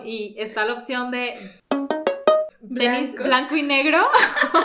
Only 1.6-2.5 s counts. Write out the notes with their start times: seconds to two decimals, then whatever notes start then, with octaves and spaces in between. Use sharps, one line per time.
1.71 C#4
1.90 D#4
2.07 C#5
2.27 D#5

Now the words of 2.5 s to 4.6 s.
tenis Blancos. blanco y negro